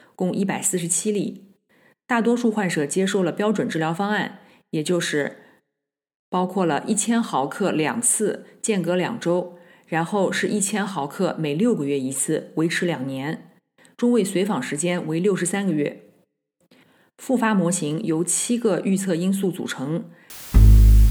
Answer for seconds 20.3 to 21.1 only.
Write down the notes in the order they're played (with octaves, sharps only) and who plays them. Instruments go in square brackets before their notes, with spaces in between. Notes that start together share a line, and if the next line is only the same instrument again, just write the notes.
[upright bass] G#1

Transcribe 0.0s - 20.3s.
共147例。大多数患者接受了标准治疗方案，也就是包括了一千毫克两次，间隔两周，然后是一千毫克每六个月一次，维持两年，中位随访时间为六十三个月。复发模型由七个预测因素组成。